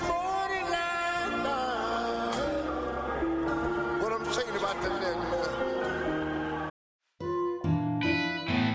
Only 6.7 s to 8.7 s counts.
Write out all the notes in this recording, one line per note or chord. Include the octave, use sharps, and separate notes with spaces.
F4 B4
A#2 E3 A#3 D4
F3 E4 B4 D5
A2 E3 A3 B3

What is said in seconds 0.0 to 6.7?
morning light. What I'm saying about the nigga. Uh,